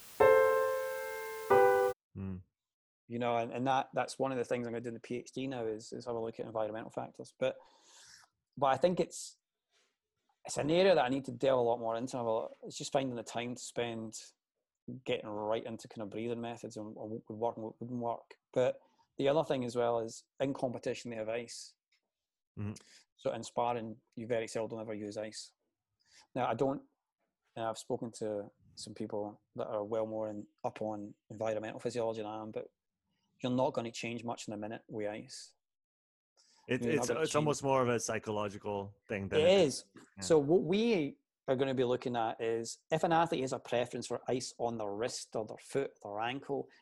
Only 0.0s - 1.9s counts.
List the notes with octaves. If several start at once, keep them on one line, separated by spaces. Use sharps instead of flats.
A4 C5
G4 B4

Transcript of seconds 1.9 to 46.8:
Mm you know, and, and that that's one of the things I'm going to do in the PhD now is, is have a look at environmental factors. But but I think it's it's an area that I need to delve a lot more into. It's just finding the time to spend getting right into kind of breathing methods and what would work and what wouldn't work. But the other thing as well is in competition they have ice. Mm-hmm. So in sparring, you very seldom ever use ice. Now I don't. I've spoken to some people that are well more in, up on environmental physiology than I am, but you're not going to change much in a minute with ice. It, it's it's almost more of a psychological thing. Than it is. Yeah. So what we are going to be looking at is if an athlete has a preference for ice on their wrist or their foot, their ankle,